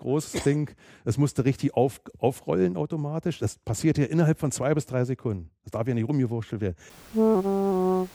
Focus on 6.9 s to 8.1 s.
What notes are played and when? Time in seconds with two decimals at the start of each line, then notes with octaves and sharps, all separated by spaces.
7.14 A3
7.35 F#3
7.43 G3
7.72 F#3